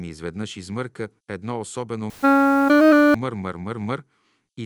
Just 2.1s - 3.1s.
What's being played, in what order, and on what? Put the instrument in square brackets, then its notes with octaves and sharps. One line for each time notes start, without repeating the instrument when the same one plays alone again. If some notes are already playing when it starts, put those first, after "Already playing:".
[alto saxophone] C#4
D4
D#4
D4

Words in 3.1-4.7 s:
мър-мър-мър-мър и